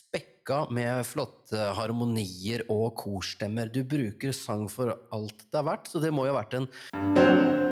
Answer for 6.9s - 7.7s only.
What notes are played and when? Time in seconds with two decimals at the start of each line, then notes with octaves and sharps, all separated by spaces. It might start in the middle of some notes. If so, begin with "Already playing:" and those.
6.93 G2
7.16 D3 F#3 C4 F#4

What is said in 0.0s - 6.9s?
spekka med flotte harmonier og korstemmer. Du bruker sang for alt det er verdt, så det må jo ha vært en,